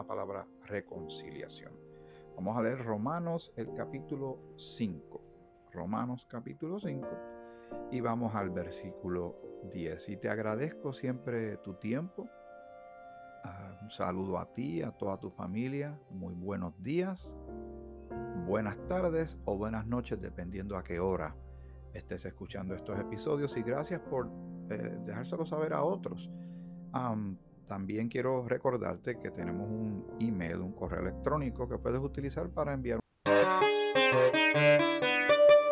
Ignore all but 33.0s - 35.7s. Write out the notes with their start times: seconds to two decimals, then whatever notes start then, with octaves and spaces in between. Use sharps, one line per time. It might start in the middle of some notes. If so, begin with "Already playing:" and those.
33.26 G2
33.42 F#3
33.61 G#4
33.95 C4
34.12 B2
34.33 D#4
34.54 D3
34.79 E4
35.02 B3
35.29 D5
35.49 D5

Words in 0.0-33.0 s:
la palabra reconciliación. Vamos a leer Romanos el capítulo 5. Romanos capítulo 5 y vamos al versículo 10. Y te agradezco siempre tu tiempo. Ah, un saludo a ti, a toda tu familia. Muy buenos días buenas tardes o buenas noches, dependiendo a qué hora estés escuchando estos episodios. Y gracias por eh, dejárselo saber a otros. también quiero recordarte que tenemos un email, un correo electrónico que puedes utilizar para enviar